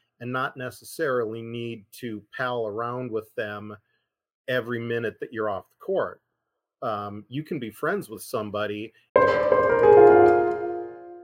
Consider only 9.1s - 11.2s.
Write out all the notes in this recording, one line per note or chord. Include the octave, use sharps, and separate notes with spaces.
C5
D5
C5
A#4
G#4
F4
F4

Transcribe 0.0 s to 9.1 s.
and not necessarily need to pal around with them every minute that you're off the court. Um, you can be friends with somebody